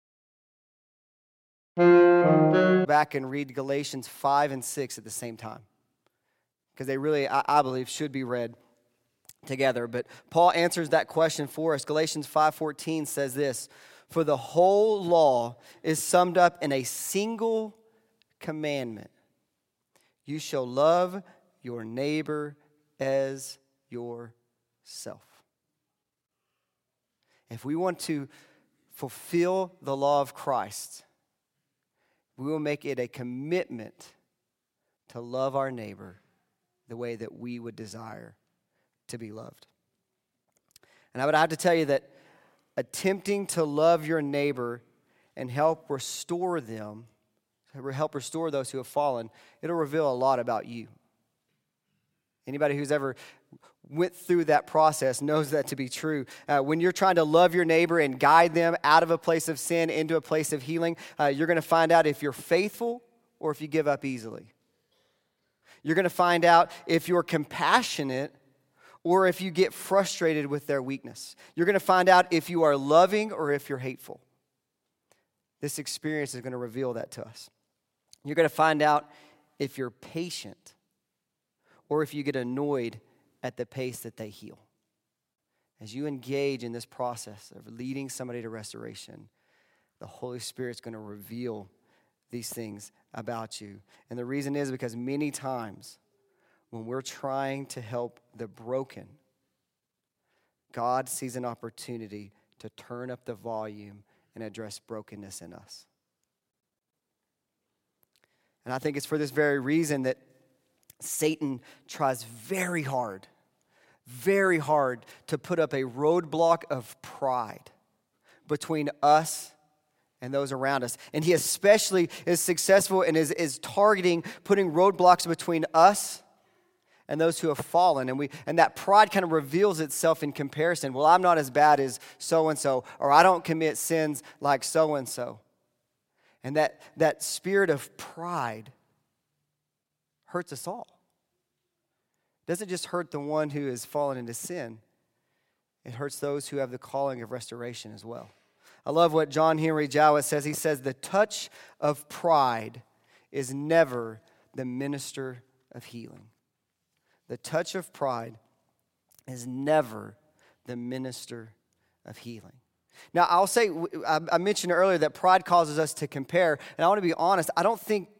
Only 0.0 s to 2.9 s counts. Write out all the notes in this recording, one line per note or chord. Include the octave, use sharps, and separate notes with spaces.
F3
D#3
F#3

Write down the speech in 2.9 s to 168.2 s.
back and read Galatians 5 and 6 at the same time. Because they really, I, I believe, should be read together. But Paul answers that question for us. Galatians 5:14 says this, "For the whole law is summed up in a single commandment. You shall love your neighbor as your self. If we want to fulfill the law of Christ, we will make it a commitment to love our neighbor the way that we would desire to be loved. And I would have to tell you that attempting to love your neighbor and help restore them, help restore those who have fallen, it'll reveal a lot about you. Anybody who's ever went through that process knows that to be true. Uh, when you're trying to love your neighbor and guide them out of a place of sin into a place of healing, uh, you're going to find out if you're faithful or if you give up easily. You're going to find out if you're compassionate or if you get frustrated with their weakness. You're going to find out if you are loving or if you're hateful. This experience is going to reveal that to us. You're going to find out if you're patient or if you get annoyed at the pace that they heal. As you engage in this process of leading somebody to restoration, the Holy Spirit's going to reveal these things about you. And the reason is because many times when we're trying to help the broken, God sees an opportunity to turn up the volume and address brokenness in us. And I think it's for this very reason that Satan tries very hard, very hard to put up a roadblock of pride between us and those around us. And he especially is successful and is, is targeting putting roadblocks between us and those who have fallen. And, we, and that pride kind of reveals itself in comparison. Well, I'm not as bad as so and so, or I don't commit sins like so and so. And that, that spirit of pride hurts us all. It doesn't just hurt the one who has fallen into sin, it hurts those who have the calling of restoration as well. I love what John Henry Jowett says. He says, The touch of pride is never the minister of healing. The touch of pride is never the minister of healing. Now, I'll say, I mentioned earlier that pride causes us to compare, and I want to be honest, I don't think